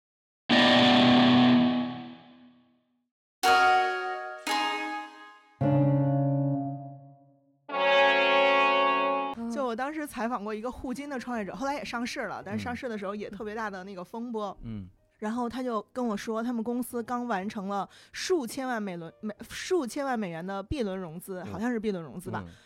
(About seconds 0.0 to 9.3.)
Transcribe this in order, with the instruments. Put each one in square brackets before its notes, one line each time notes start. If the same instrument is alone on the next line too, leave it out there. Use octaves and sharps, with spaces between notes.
[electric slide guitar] B3 E4 G4 D5 D#5
[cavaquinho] F#4 A#4 C#5 D#5
D#4 G#4 C6
[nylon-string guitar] C#3 D4
[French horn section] F#3 A3 C4 C#4